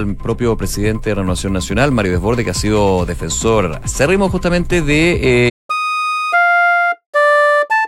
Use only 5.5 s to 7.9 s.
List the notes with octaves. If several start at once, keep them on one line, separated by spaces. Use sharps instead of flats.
D#6
F5
D5
A5